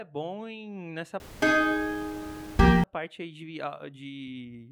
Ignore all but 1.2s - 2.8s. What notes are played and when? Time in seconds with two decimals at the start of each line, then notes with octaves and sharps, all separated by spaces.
1.42 D#4 G#4
2.59 F3 A#3 G4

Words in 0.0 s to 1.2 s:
é bom em, nessa